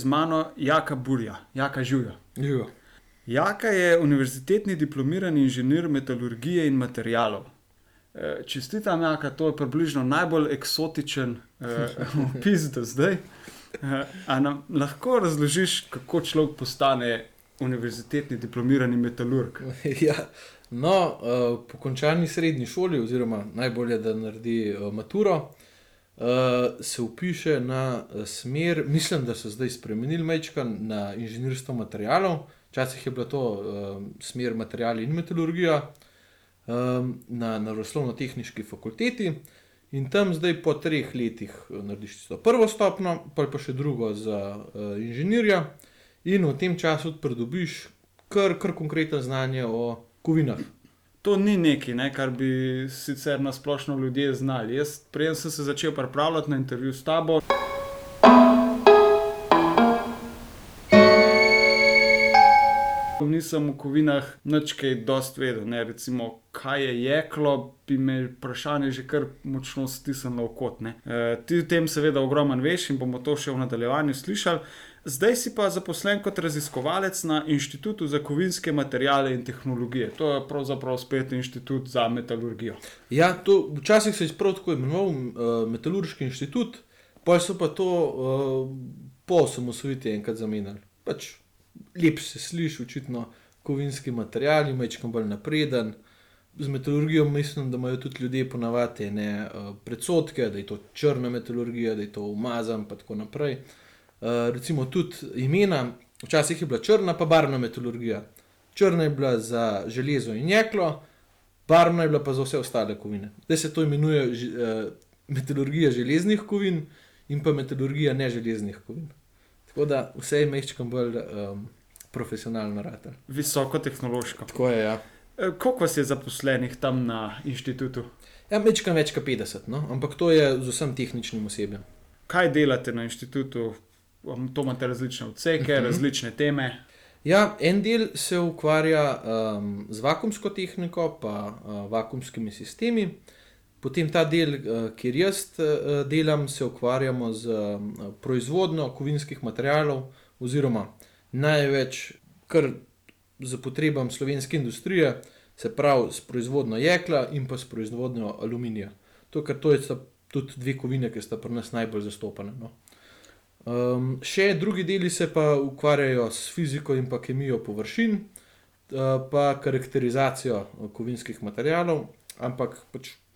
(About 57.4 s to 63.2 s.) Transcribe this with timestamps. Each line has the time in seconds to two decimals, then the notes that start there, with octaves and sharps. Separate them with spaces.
57.50 C#5
58.23 A3 B3 E5
58.87 G#4 E5
59.51 E3
59.78 A#3
60.92 A3 F#4 C#5 D#5 C#7
62.34 G5 G#5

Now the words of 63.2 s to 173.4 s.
nisem v kovinah nič kaj dost vedel. Ne. Recimo, kaj je jeklo, bi me vprašanje že kar močno stisnilo v kot. E, ti o tem seveda ogromno veš in bomo to še v nadaljevanju slišali. Zdaj si pa zaposlen kot raziskovalec na Inštitutu za kovinske materijale in tehnologije. To je pravzaprav spet inštitut za metalurgijo. Ja, to, včasih se je prav tako imenoval uh, Metalurški inštitut, pa so pa to uh, po osamosvojitvi enkrat zamenjali. Pač lep se sliši, očitno kovinski materijali, mečkam bolj napreden. Z metalurgijo mislim, da imajo tudi ljudje ponavadi ne, uh, predsotke, da je to črna metalurgija, da je to umazan in tako naprej. Uh, recimo tudi imena, včasih je bila črna, pa barvna metalurgija. Črna je bila za železo in jeklo, barvna je bila pa za vse ostale kovine. Zdaj se to imenuje uh, metalurgija železnih kovin in pa metalurgija neželeznih kovin. Tako da vse je mehčkam bolj um, profesionalno rata. Visoko tehnološko. Tako je, ja. E, koliko vas je zaposlenih tam na inštitutu? Ja, mečkam več kot 50, no? ampak to je z vsem tehničnim osebjem. Kaj delate na inštitutu? To imate različne odseke, uh -huh. različne teme. Ja, en del se ukvarja um, z vakumsko tehniko, pa uh, vakumskimi sistemi. Potem ta del, uh, kjer jaz uh, delam, se ukvarjamo z uh, proizvodnjo kovinskih materijalov, oziroma največ, kar za potrebam slovenske industrije, se pravi s proizvodnjo jekla in pa s proizvodnjo aluminija. To, ker to je tudi dve kovine, ki sta pri nas najbolj zastopane. No. Um, še drugi deli se pa ukvarjajo s fiziko in pa kemijo površin, uh, pa karakterizacijo kovinskih materijalov, ampak pač